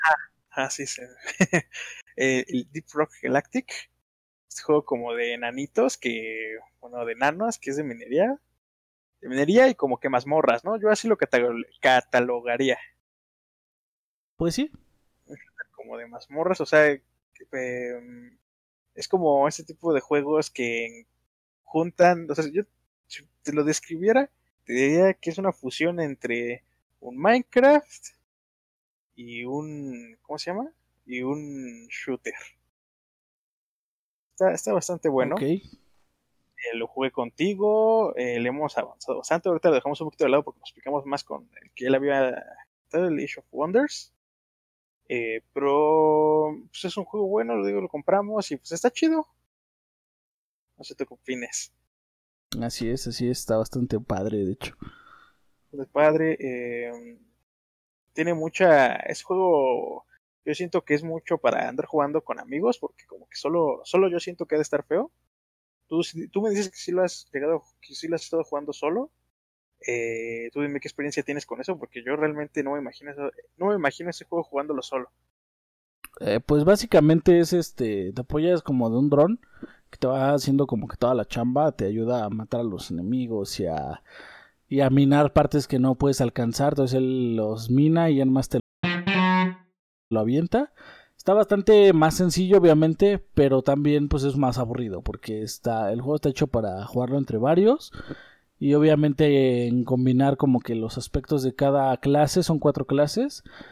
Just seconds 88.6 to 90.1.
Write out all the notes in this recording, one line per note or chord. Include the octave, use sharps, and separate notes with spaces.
F3
G3
F#3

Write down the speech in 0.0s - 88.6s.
Ah, sí, sí. Eh, el Deep Rock Galactic. Este juego como de enanitos que, bueno, de enanos, que es de minería. De minería y como que mazmorras, ¿no? Yo así lo catalo- catalogaría. Pues sí. Como de mazmorras, o sea, eh, es como ese tipo de juegos que juntan, o sea, yo si te lo describiera, te diría que es una fusión entre un Minecraft, y un. ¿Cómo se llama? Y un shooter. Está, está bastante bueno. Ok. Eh, lo jugué contigo, eh, le hemos avanzado bastante. Ahorita lo dejamos un poquito de lado porque nos explicamos más con el que él había el Age of Wonders. Eh, pero pues es un juego bueno, lo digo, lo compramos y pues está chido. No sé tú qué. Así es, así es, está bastante padre, de hecho. Padre, eh, tiene mucha. Es juego. Yo siento que es mucho para andar jugando con amigos, porque como que solo, solo yo siento que ha de estar feo. Tú, tú me dices que sí lo has llegado, que sí lo has estado jugando solo. Eh, tú dime qué experiencia tienes con eso, porque yo realmente no me imagino eso, no me imagino ese juego jugándolo solo. Eh, pues básicamente es este, te apoyas como de un dron que te va haciendo como que toda la chamba, te ayuda a matar a los enemigos y a, y a minar partes que no puedes alcanzar, entonces él los mina y más te